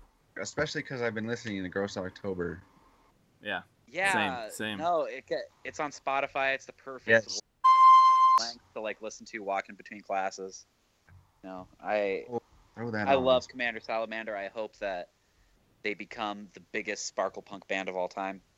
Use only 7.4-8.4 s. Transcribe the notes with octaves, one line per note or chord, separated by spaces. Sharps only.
C6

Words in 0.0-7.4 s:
Especially because I've been listening to Gross October. Yeah. Yeah, Same, same. No, it it's on Spotify. It's the perfect Yes.